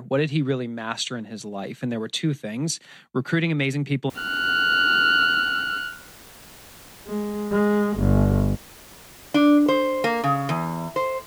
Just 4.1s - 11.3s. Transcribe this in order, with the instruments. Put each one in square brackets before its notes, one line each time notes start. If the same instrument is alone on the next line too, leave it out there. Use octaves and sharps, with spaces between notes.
[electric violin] F6 F#6
[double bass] G#3
G#3
G1
[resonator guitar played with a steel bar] D4
C5
A#3
C#3
E2
C5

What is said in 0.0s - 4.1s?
What did he really master in his life? And there were two things: recruiting amazing people